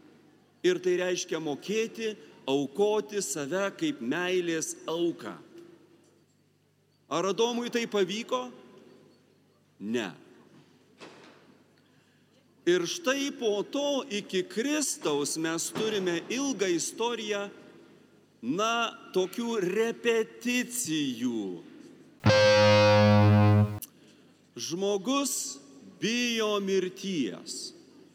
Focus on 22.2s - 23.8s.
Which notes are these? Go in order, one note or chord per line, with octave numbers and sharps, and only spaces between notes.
G#2 C5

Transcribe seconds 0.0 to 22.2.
Ir tai reiškia mokėti, aukoti save kaip meilės auką. Ar Adomui tai pavyko? Ne. Ir štai po to iki Kristaus mes turime ilgą istoriją na, tokių repeticijų.